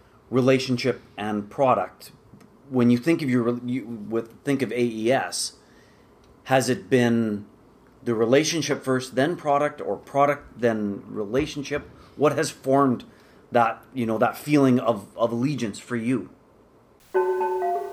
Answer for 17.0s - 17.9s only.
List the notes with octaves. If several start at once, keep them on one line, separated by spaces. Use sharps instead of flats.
F#4 C#5 A5
C#5 A5
F5
G#4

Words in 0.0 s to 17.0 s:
relationship and product? When you think of your you, with think of AES has it been the relationship first then product or product then relationship? What has formed that you know that feeling of, of allegiance for you?